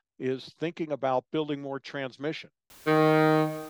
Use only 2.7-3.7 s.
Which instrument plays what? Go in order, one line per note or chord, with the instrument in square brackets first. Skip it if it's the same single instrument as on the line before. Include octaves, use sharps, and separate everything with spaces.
[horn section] D#3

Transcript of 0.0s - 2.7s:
is thinking about building more transmission,